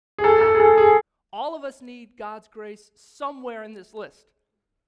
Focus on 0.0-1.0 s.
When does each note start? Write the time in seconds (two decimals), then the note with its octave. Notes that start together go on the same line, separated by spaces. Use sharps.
0.18 G#4
0.24 A4
0.41 A4
0.54 G#4
0.60 A4
0.78 G#4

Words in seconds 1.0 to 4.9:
All of us need God's grace somewhere in this list.